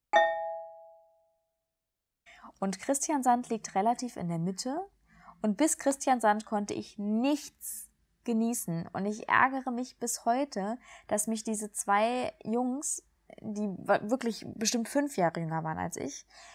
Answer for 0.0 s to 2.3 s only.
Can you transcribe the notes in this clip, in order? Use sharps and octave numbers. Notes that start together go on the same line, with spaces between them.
E5 G#5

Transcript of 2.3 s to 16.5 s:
Und Christiansand liegt relativ in der Mitte und bis Christiansand konnte ich nichts genießen und ich ärgere mich bis heute, dass mich diese zwei Jungs, die wirklich bestimmt fünf Jahre jünger waren als ich,